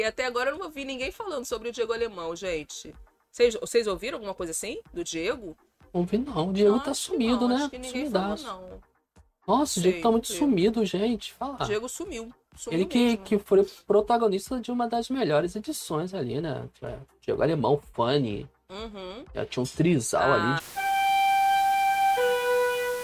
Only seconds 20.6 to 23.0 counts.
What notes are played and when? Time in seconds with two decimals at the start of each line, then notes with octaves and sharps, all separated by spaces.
20.77 G5
22.17 B4